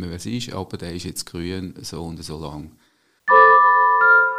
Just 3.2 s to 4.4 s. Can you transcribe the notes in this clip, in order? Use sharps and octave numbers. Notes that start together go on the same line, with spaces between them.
A4 C5 B5 D6 A6
F6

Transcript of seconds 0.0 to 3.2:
mehr, wer es ist, aber der ist jetzt grün, so und so lang.